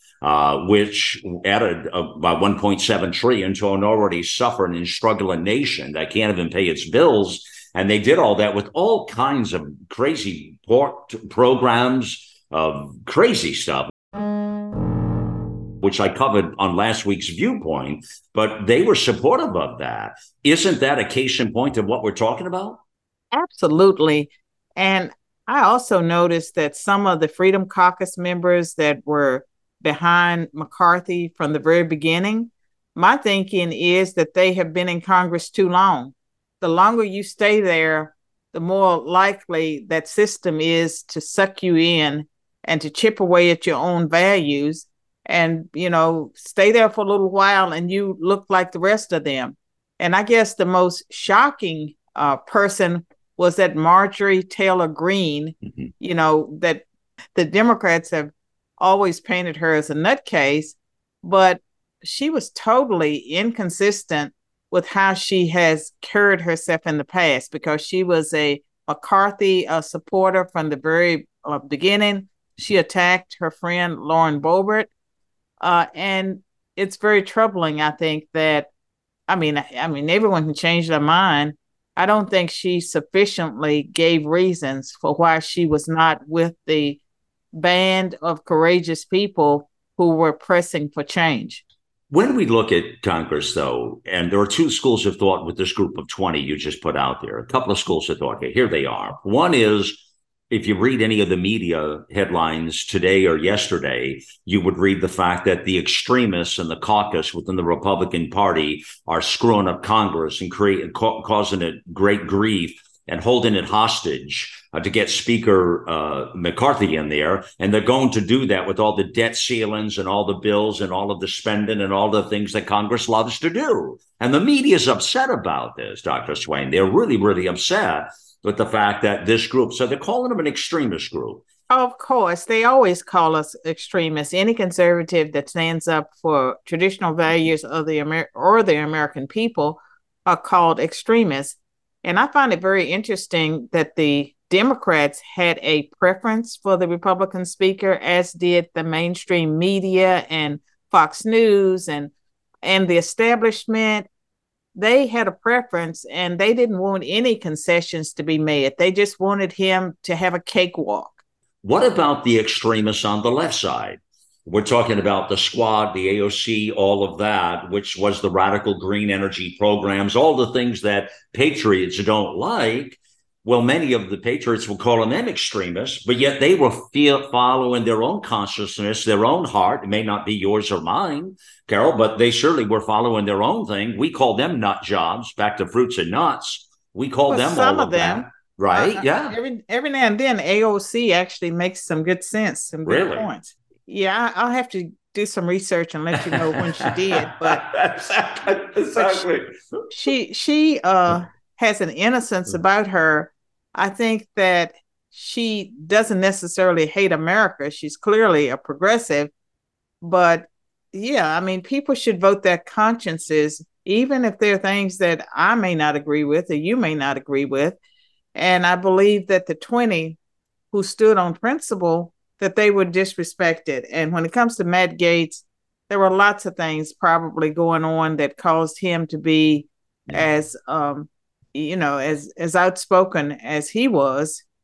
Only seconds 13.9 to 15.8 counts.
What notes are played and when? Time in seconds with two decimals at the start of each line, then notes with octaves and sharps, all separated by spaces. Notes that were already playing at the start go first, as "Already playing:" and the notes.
14.13 G#3
14.73 F1 A#2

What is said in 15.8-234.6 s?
which I covered on last week's viewpoint, but they were supportive of that. Isn't that a case in point of what we're talking about? Absolutely. And I also noticed that some of the Freedom Caucus members that were behind McCarthy from the very beginning, my thinking is that they have been in Congress too long. The longer you stay there, the more likely that system is to suck you in and to chip away at your own values and you know stay there for a little while and you look like the rest of them and i guess the most shocking uh, person was that marjorie taylor greene mm-hmm. you know that the democrats have always painted her as a nutcase but she was totally inconsistent with how she has carried herself in the past because she was a McCarthy uh, supporter from the very uh, beginning. She attacked her friend Lauren Boebert. Uh, and it's very troubling, I think, that I mean, I mean, everyone can change their mind. I don't think she sufficiently gave reasons for why she was not with the band of courageous people who were pressing for change. When we look at Congress, though, and there are two schools of thought with this group of 20 you just put out there, a couple of schools of thought. Okay, here they are. One is if you read any of the media headlines today or yesterday, you would read the fact that the extremists and the caucus within the Republican Party are screwing up Congress and creating ca- causing it great grief and holding it hostage uh, to get Speaker uh, McCarthy in there. And they're going to do that with all the debt ceilings and all the bills and all of the spending and all the things that Congress loves to do. And the media is upset about this, Dr. Swain. They're really, really upset with the fact that this group, so they're calling them an extremist group. Of course, they always call us extremists. Any conservative that stands up for traditional values of the Amer- or the American people are called extremists. And I find it very interesting that the Democrats had a preference for the Republican speaker, as did the mainstream media and Fox News and and the establishment. They had a preference and they didn't want any concessions to be made. They just wanted him to have a cakewalk. What about the extremists on the left side? We're talking about the squad, the AOC, all of that, which was the radical green energy programs, all the things that patriots don't like. Well, many of the patriots will call them extremists, but yet they were feel, following their own consciousness, their own heart. It may not be yours or mine, Carol, but they surely were following their own thing. We call them nut jobs, back to fruits and nuts. We call well, them some all of them. That. Right. Uh, yeah. Every every now and then AOC actually makes some good sense, some good really? points. Yeah, I'll have to do some research and let you know when she did. But exactly. But she, she she uh has an innocence about her. I think that she doesn't necessarily hate America. She's clearly a progressive, but yeah, I mean, people should vote their consciences, even if there are things that I may not agree with or you may not agree with. And I believe that the 20 who stood on principle that they were disrespected. And when it comes to Matt Gaetz, there were lots of things probably going on that caused him to be yeah. as um, you know, as as outspoken as he was.